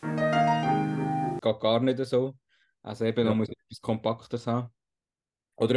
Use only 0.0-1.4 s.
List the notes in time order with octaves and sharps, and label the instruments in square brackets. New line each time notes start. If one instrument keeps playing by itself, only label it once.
[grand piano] D#3 A#3 D#4
D#5
D#3 A#3 D#4 F5
A#5
C3 D#3 G#3 G5
C3 D#3 G#3
C3 F3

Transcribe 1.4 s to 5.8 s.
geht gar nicht so. Also eben, Ja. man muss etwas Kompaktes haben. Oder